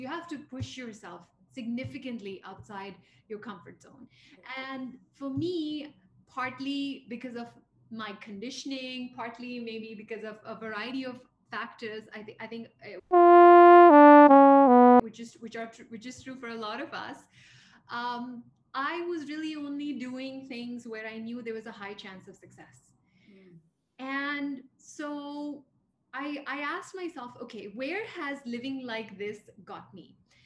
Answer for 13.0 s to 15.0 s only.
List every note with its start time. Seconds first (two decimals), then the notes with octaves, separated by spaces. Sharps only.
13.13 F4
13.90 D4
14.29 C#4
14.68 B3